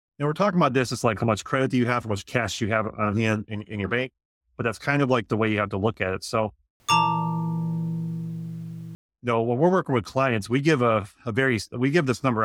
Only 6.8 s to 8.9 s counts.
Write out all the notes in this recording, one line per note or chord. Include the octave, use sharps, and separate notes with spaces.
A#2 E3 A5 A#5 D6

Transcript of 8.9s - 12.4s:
no, when we're working with clients, we give a, a very, we give this number